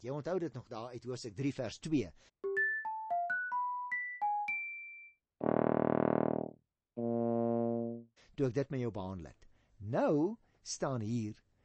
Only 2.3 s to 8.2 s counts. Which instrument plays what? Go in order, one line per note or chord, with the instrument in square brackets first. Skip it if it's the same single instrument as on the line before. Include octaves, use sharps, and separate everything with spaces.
[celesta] G4
A6
A5
F5
F#6
B5
B6
G#5
D7
[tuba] D#1
A#2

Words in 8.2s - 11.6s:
toe ek dit met jou behandel het. Nou staan hier